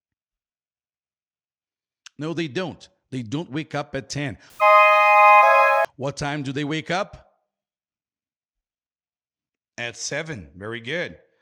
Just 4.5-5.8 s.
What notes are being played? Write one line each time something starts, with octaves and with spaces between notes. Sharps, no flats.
D#5 G#5 C6 D#6
C#5 E5 G#5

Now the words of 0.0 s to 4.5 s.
No, they don't. They don't wake up at 10.